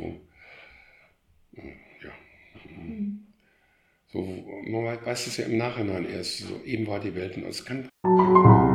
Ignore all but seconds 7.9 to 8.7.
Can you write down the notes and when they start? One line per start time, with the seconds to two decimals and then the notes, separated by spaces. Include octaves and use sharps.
8.04 F#3 A5
8.19 B5
8.24 F#3
8.35 C6
8.45 C2 B5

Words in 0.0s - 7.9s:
wo, äh, ja. Mhm. So, man weiß es ja im Nachhinein erst, so eben war die Welt und es kann,